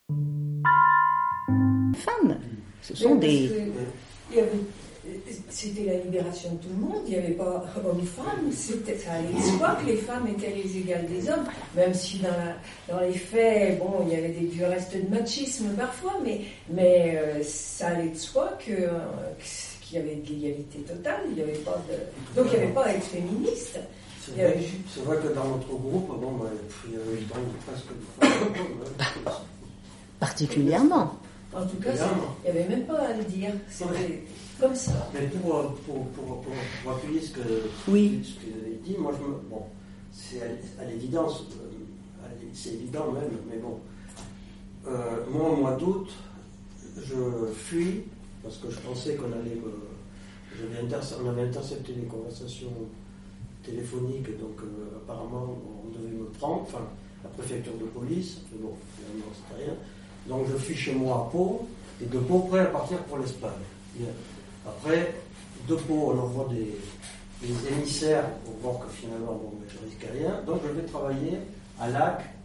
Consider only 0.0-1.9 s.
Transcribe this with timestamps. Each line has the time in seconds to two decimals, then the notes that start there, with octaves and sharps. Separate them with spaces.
0.09 D3
0.65 B5 C6 F6 A6
1.48 G#2 C4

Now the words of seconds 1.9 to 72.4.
femmes. Ce sont des. que il y avait- C'était la libération de tout le monde, il n'y avait pas homme-femme, c'était- ça allait de soi que les femmes étaient les égales des hommes, même si dans, la- dans les faits, bon, il y avait des, du reste de machisme parfois, mais, mais euh, ça allait de soi que, euh, qu'il y avait de l'égalité totale, il n'y avait pas de... Donc il n'y avait pas à être féministe. C'est y vrai, ju- c'est vrai que dans notre groupe, bon, bah, il y avait presque des femmes. particulièrement. En tout cas, il n'y avait même pas à le dire, c'était comme ça. Mais pour, pour, pour, pour, pour appuyer ce que, Oui. ce que vous avez dit, moi, je me, bon, c'est à, l'évidence, euh, c'est évident même, mais bon. Euh, moi, au mois d'août, je fuis parce que je pensais qu'on allait. euh, j'avais interce- on avait intercepté des conversations téléphoniques, donc euh, apparemment, on devait me prendre, enfin, la préfecture de police, mais bon, finalement, c'était rien. Donc, je fuis chez moi à Pau, et de Pau, prêt à partir pour l'Espagne. Après, de Pau, on envoie des, émissaires pour voir que finalement, bon, ben, je risque rien. Donc, je vais travailler à Lac,